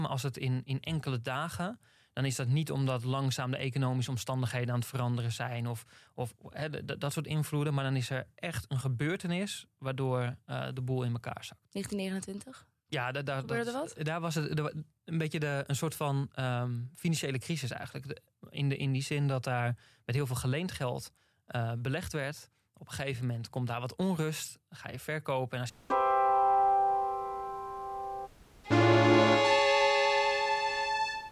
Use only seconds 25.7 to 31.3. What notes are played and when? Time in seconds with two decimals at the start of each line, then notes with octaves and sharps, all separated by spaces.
25.90 G4 B4 C5 E5
28.70 A2 D4 F4 G#4 C#5
29.44 A5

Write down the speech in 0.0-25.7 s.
Maar als het in, in enkele dagen. dan is dat niet omdat langzaam de economische omstandigheden aan het veranderen zijn. of, of dat soort invloeden. Maar dan is er echt een gebeurtenis. waardoor de boel in elkaar zakt. 1929? Ja, da, da, Gebeurde dat, daar was het een beetje de, een soort van ehm, financiële crisis eigenlijk. De- in, de, in die zin dat daar met heel veel geleend geld eh, belegd werd. Op een gegeven moment komt daar wat onrust. Dan ga je verkopen. En als